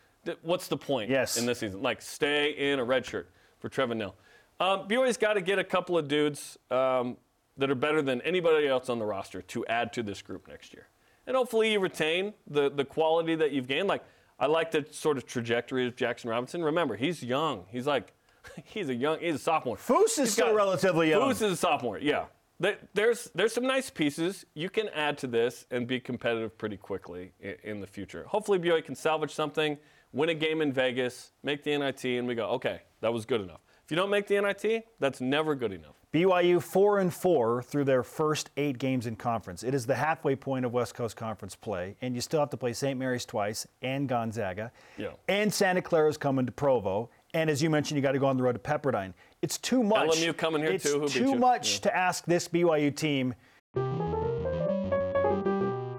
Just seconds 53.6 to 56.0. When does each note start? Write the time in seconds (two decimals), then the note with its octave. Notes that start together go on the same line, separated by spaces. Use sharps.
53.76 C3 G4
53.91 E3
54.00 G#4
54.07 E2
54.13 A4
54.22 C3 A#4
54.38 E2
54.45 C5
54.52 E3
54.60 D5
54.68 G3 C#5
54.84 F#2
54.92 C#5
55.00 F#2
55.15 F#2 C#5
55.24 G#4
55.30 G3 G4
55.45 G3 G4
55.60 B2 G4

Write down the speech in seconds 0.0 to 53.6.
th- what's the point Yes. in this season? Like, stay in a red shirt for Trevin Knell. Um, BYU's got to get a couple of dudes um, that are better than anybody else on the roster to add to this group next year. And hopefully you retain the, the quality that you've gained. Like, I like the sort of trajectory of Jackson Robinson. Remember, he's young. He's like, he's a young, he's a sophomore. Foose is He's still got- relatively young. Foose is a sophomore, yeah. Th- There's there's some nice pieces you can add to this and be competitive pretty quickly in, in the future. Hopefully, BYU can salvage something, win a game in Vegas, make the NIT, and we go, okay, that was good enough. If you don't make the NIT, that's never good enough. BYU four and four through their first eight games in conference. It is the halfway point of West Coast Conference play, and you still have to play St. Mary's twice and Gonzaga, Yeah. and Santa Clara's coming to Provo, and as you mentioned, you got to go on the road to Pepperdine. It's too much. LMU coming here it's too, who too much Yeah. to ask this BYU team